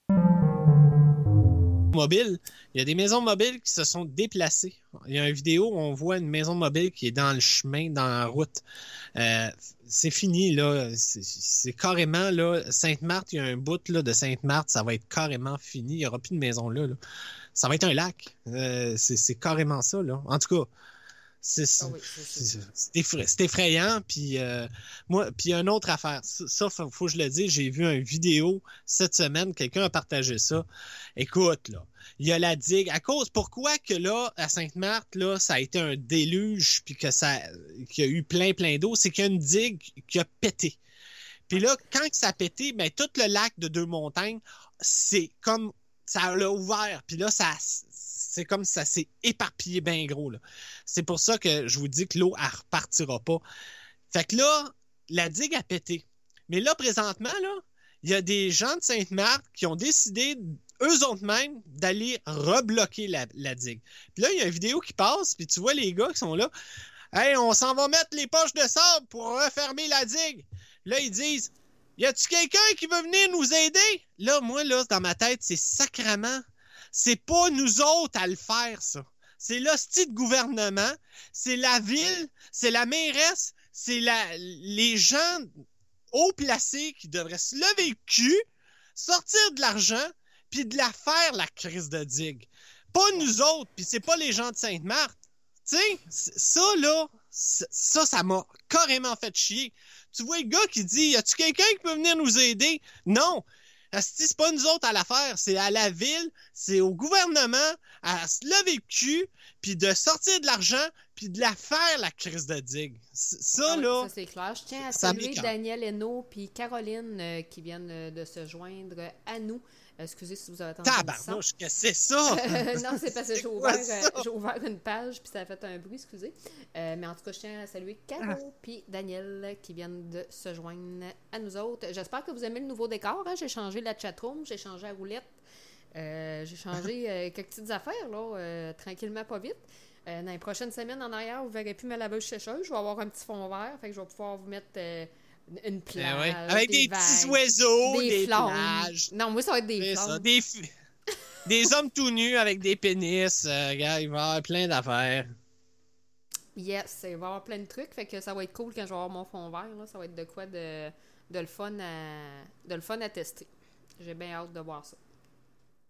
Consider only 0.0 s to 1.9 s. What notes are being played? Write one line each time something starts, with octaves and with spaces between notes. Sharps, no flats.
G3
F3
D#3
D3
D3
G#2
F2